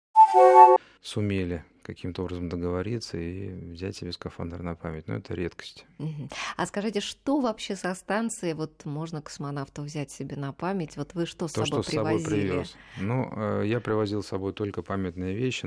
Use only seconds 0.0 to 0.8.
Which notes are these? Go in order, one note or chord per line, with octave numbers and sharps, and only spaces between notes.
A5
G5
F#4 C5 F#5
A5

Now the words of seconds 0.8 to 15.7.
сумели каким-то образом договориться и взять себе скафандр на память. Но это редкость. Угу. А скажите, что вообще со станции вот можно космонавту взять себе на память? Вот вы что с То, собой что привозили? с собой привез. Ну, э, я привозил с собой только памятные вещи.